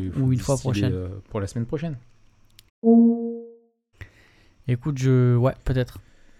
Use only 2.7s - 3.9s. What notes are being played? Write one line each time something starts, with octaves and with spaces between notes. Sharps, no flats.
A#3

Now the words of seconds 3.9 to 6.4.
Écoute, je. Ouais, peut-être.